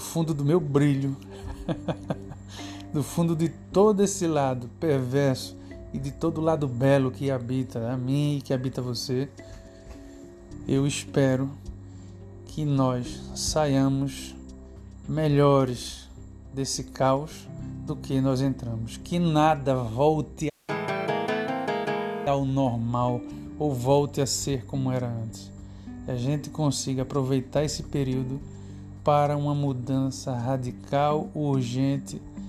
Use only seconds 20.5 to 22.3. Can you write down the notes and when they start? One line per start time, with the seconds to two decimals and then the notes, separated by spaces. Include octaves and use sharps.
20.69 A2 E3 G#3
20.88 G3 A3
21.08 G#3 A#3
21.28 A2 E3 A3 B3
21.48 A#3 C4
21.67 G#3 A#3
21.87 A2 E3 G#3 A#3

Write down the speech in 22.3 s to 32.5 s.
ao normal ou volte a ser como era antes. Que a gente consiga aproveitar esse período para uma mudança radical, urgente